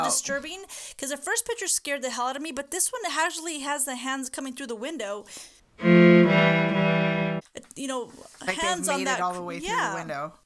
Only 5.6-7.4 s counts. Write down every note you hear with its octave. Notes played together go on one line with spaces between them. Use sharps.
F3 A3
E3 G3
E3 G3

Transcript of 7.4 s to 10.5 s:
You know, like hands on that. it all the way through yeah. the window.